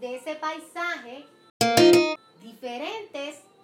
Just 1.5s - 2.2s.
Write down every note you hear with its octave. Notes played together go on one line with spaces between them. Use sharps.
A#3
F3 D#4
D#4